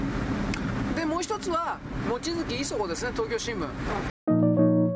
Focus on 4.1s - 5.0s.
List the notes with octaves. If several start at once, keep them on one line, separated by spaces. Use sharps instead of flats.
A#2 F3 A#3 D#4 D#5
D5
A#2 F3 A#3 D#4 C#5